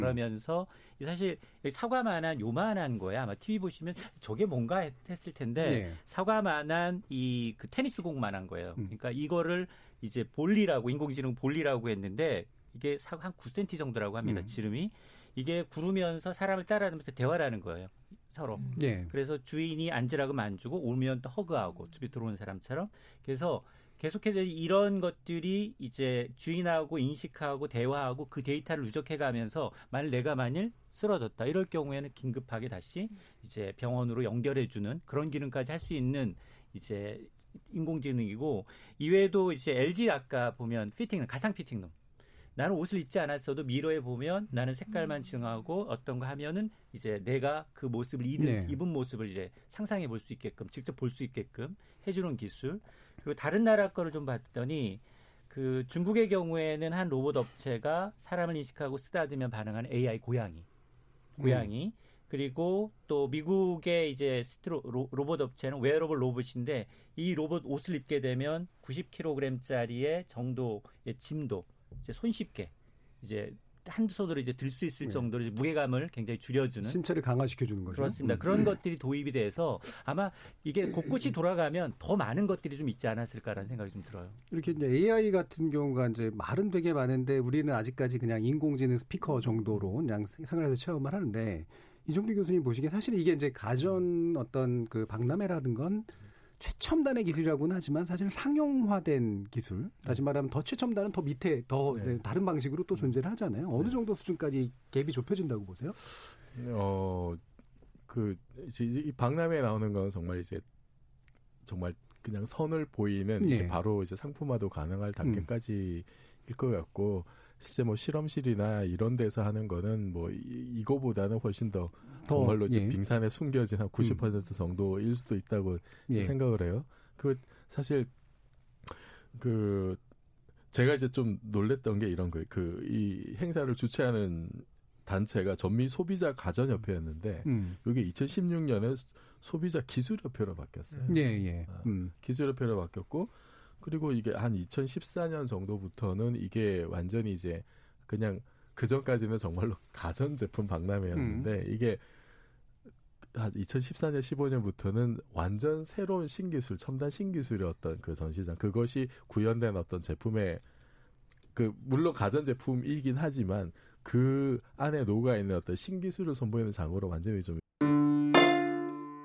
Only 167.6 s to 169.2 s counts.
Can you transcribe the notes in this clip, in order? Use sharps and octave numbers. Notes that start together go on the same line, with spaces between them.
D3
F4 F5